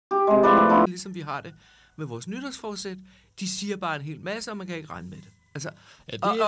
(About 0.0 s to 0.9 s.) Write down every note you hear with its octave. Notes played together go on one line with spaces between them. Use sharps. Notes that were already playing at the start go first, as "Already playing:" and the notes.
G4
C3 G#3
A2 F3 B4 D5
A2
F3 B3 D4 E4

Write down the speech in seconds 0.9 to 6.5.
ligesom vi har det med vores nytårsforsæt. De siger bare en hel masse, og man kan ikke regne med det. Altså, ja, det er og,